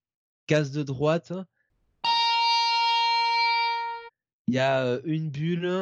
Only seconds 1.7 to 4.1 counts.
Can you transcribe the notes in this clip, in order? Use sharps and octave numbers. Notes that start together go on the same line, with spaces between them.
A#4 A#5